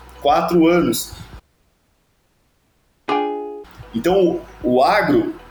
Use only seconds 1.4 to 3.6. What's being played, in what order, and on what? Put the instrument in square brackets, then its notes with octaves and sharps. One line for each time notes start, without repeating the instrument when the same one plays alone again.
[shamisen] D4 F4 G5 [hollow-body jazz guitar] G#4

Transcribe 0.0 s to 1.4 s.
quatro anos.